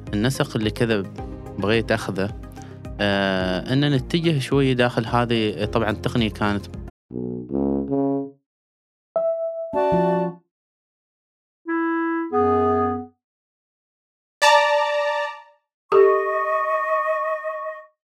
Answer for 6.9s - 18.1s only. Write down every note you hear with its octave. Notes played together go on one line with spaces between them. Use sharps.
B1
C#2
C#3
E5
C#4 F#4 D5 A5
F3 F4
E4
F#2 B3 G#4
D5 A5 A#5
G4 A4 D#5 C#6